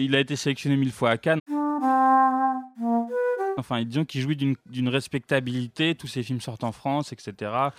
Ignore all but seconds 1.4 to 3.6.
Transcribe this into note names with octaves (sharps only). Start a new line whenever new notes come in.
D4
C4
A#3
B4
G4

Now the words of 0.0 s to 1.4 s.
Il a été sélectionné mille fois à Cannes.